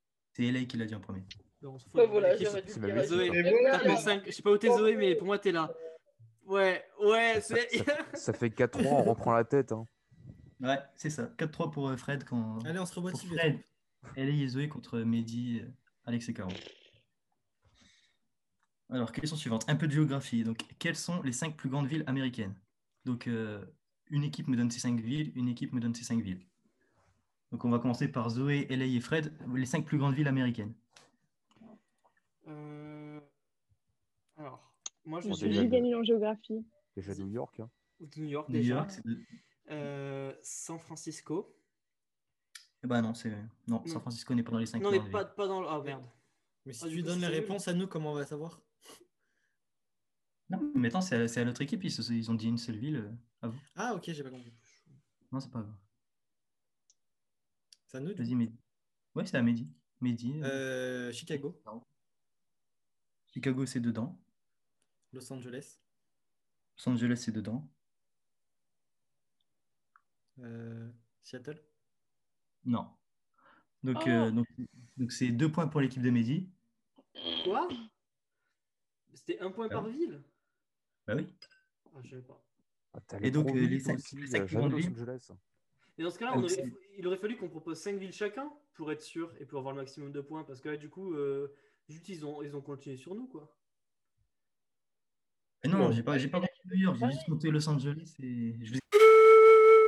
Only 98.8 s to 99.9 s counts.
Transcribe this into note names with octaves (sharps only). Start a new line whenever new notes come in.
G#4
A4